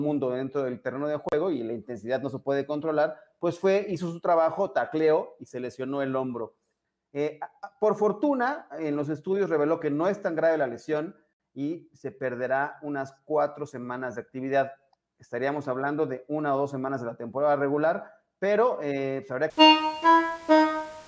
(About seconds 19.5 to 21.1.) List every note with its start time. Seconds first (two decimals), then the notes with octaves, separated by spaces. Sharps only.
19.59 D#4
20.04 E4
20.49 D#4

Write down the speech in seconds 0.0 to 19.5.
mundo dentro del terreno de juego y la intensidad no se puede controlar, pues fue, hizo su trabajo, tacleó y se lesionó el hombro. Eh, por fortuna, en los estudios reveló que no es tan grave la lesión, y se perderá unas cuatro semanas de actividad. Estaríamos hablando de una o dos semanas de la temporada regular, pero eh, pues, habría